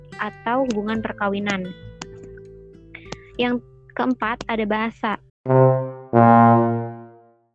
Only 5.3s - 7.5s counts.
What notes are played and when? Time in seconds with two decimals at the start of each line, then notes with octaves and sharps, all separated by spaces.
5.47 C3
6.14 A#2